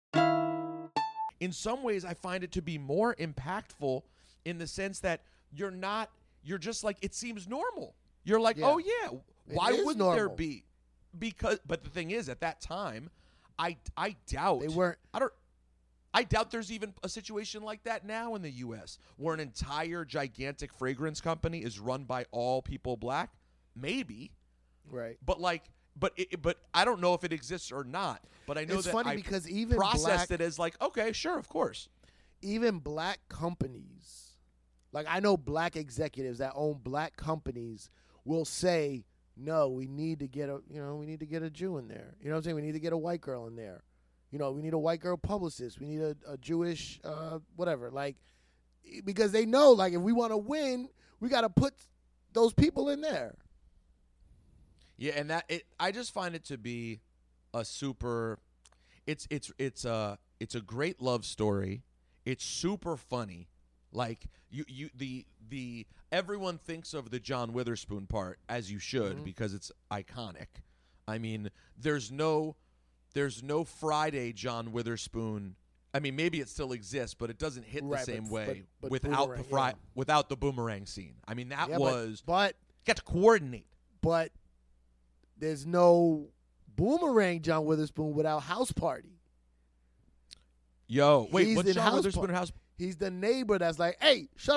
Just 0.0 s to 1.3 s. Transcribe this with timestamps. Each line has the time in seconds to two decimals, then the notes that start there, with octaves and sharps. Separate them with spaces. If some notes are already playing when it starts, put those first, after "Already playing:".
0.13 D#3 E4 F5
0.96 A5